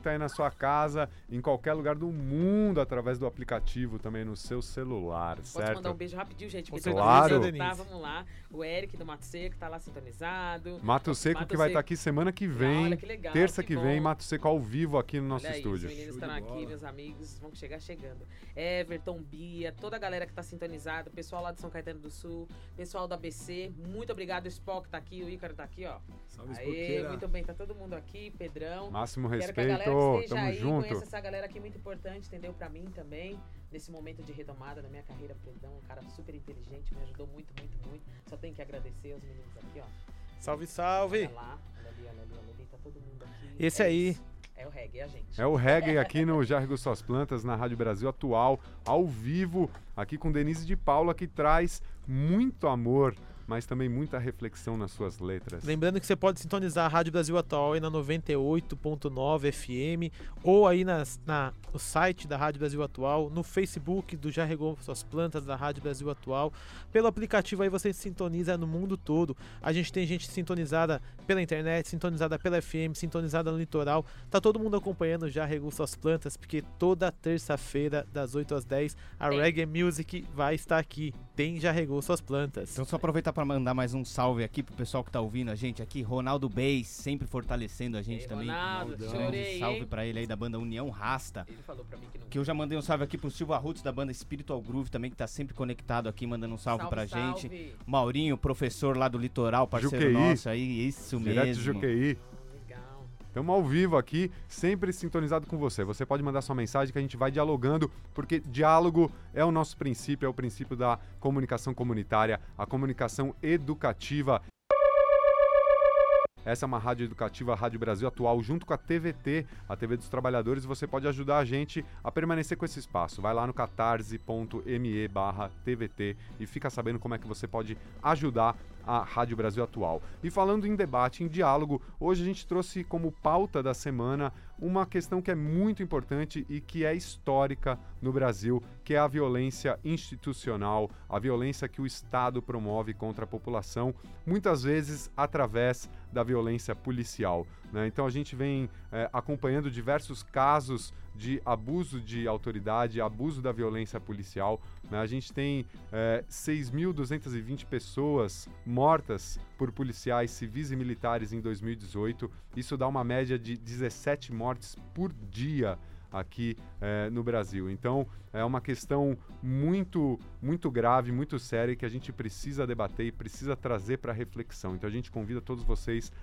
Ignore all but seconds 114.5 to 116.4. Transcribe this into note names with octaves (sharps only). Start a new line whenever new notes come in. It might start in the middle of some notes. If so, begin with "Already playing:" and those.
C#5 D5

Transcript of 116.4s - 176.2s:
Essa é uma rádio educativa, Rádio Brasil Atual, junto com a TVT, a TV dos Trabalhadores. Você pode ajudar a gente a permanecer com esse espaço. Vai lá no catarse.me barra TVT e fica sabendo como é que você pode ajudar a Rádio Brasil Atual. E falando em debate, em diálogo, hoje a gente trouxe como pauta da semana uma questão que é muito importante e que é histórica no Brasil, que é a violência institucional, a violência que o Estado promove contra a população, muitas vezes através da violência policial. Né? Então a gente vem é, acompanhando diversos casos de abuso de autoridade, abuso da violência policial. Né? A gente tem é, 6.220 pessoas mortas por policiais civis e militares em 2018. Isso dá uma média de 17 mortes por dia aqui eh, no Brasil. Então é uma questão muito, muito grave, muito séria que a gente precisa debater e precisa trazer para reflexão. Então a gente convida todos vocês